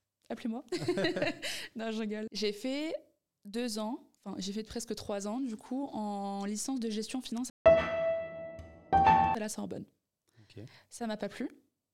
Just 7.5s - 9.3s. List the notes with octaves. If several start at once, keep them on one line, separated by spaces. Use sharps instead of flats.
E5
G5
A5